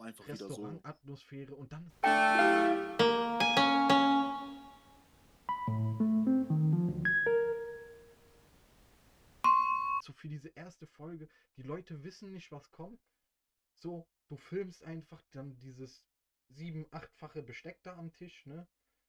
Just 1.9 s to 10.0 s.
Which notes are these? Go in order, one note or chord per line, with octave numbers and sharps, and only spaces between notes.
A3 D4 G5
F#3 E4 G4 F5
A#3
G#5
C#4
C#4
B5
A2
A3
C4
D#3
F3
D2
G#6
A#4
C6 C#6